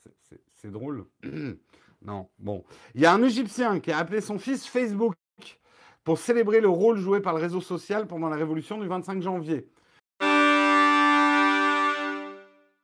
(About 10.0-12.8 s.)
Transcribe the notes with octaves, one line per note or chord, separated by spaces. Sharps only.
G3 D4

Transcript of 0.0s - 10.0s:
c'est drôle. non, bon. Il y a un Égyptien qui a appelé son fils Facebook pour célébrer le rôle joué par le réseau social pendant la révolution du 25 janvier.